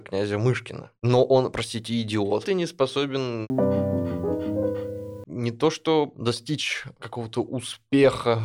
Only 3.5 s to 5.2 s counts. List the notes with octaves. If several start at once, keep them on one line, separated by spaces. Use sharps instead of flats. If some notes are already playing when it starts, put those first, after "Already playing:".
Already playing: C3
G2 B4 D5
G2
F2
F2
G#4
D#4 B4
G#2
C5
B4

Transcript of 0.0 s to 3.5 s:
князя Мышкина. Но он, простите, идиот и не способен